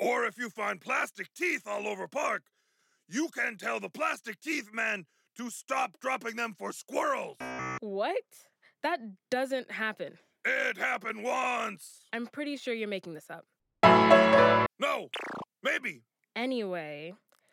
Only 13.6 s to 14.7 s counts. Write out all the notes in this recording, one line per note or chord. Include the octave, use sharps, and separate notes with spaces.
A1 A2 F#3 E5 G#5
C#5 E5
C#5
B4 D5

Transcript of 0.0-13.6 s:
Or if you find plastic teeth all over park, you can tell the plastic teeth man to stop dropping them for squirrels. What? That doesn't happen. It happened once. I'm pretty sure you're making this up.